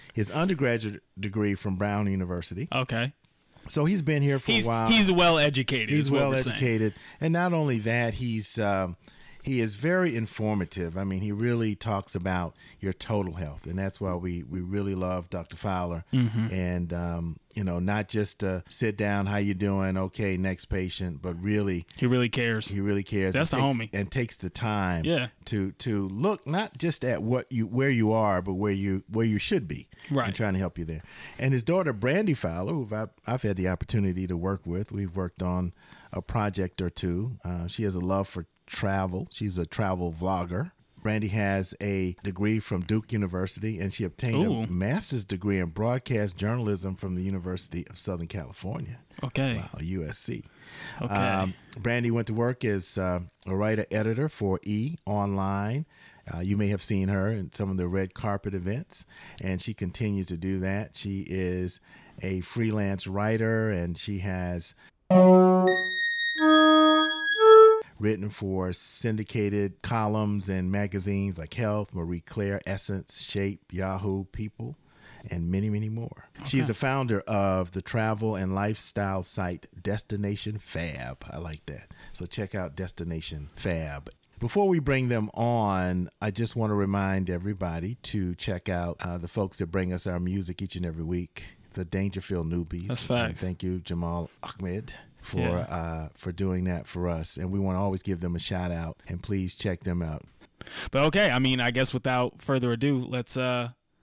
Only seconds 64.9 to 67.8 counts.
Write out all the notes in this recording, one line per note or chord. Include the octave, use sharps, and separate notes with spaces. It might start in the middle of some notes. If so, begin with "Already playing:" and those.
F#3
A#6
D#4 G#6
A4